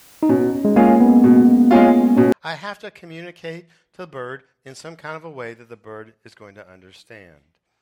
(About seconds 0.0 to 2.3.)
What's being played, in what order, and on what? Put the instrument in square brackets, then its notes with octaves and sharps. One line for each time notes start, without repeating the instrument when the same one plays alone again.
[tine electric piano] D#4
[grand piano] B2 [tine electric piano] C#4
[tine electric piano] G#3
[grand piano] G#3 C#4 F4 [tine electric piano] A#3
[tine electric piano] B3
[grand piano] B2
G#3 C#4 F4
[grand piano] B2 [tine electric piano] C#4